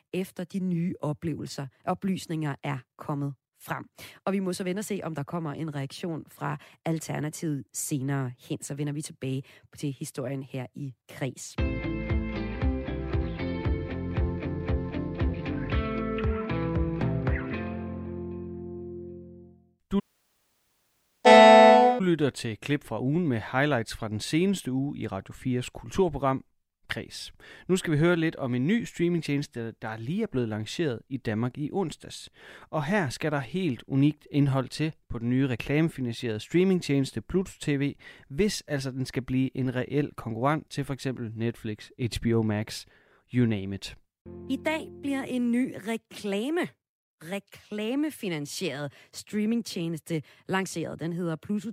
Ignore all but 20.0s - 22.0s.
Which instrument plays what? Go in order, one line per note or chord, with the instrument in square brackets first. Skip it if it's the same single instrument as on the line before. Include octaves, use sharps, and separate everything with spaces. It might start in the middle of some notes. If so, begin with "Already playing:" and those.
[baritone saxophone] A3 [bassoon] B3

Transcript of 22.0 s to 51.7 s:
lytter til klip fra ugen med highlights fra den seneste uge i Radio 4's kulturprogram Kreds. Nu skal vi høre lidt om en ny streamingtjeneste, der lige er blevet lanceret i Danmark i onsdags. Og her skal der helt unikt indhold til på den nye reklamefinansierede streamingtjeneste Pluto TV, hvis altså den skal blive en reel konkurrent til f.eks. Netflix, HBO Max, you name it. I dag bliver en ny reklame reklamefinansieret streamingtjeneste lanceret. Den hedder Pluto